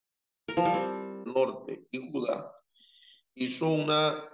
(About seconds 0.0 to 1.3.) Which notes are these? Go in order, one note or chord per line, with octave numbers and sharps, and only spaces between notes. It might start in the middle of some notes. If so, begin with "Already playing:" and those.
A#4
F3
G3
C4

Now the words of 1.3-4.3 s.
norte y Judá hizo una